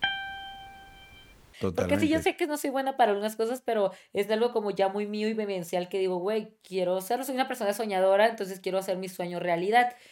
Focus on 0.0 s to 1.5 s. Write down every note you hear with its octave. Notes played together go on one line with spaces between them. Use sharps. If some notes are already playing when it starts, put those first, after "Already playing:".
G5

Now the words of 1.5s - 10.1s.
Porque sí, yo Totalmente. sé que no soy buena para algunas cosas, pero es algo como ya muy mío y vivencial que digo, güey, quiero serlo. Soy una persona soñadora, entonces quiero hacer mi sueño realidad.